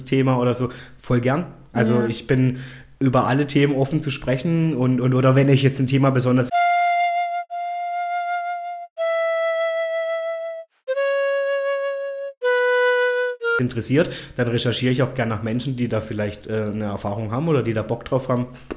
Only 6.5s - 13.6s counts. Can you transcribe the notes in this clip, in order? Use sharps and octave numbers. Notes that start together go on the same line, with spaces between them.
F5
F5
E5
C5
C#5
B4
A#4